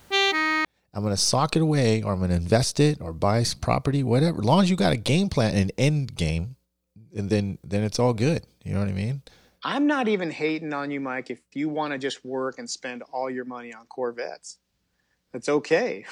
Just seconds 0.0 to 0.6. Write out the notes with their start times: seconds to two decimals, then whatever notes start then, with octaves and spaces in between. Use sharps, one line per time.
0.12 G4
0.33 D#4